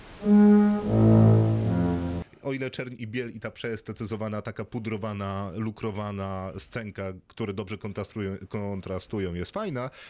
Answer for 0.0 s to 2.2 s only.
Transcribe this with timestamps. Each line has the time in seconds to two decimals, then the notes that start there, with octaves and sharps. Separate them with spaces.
0.23 G#3
0.85 A1
1.64 F2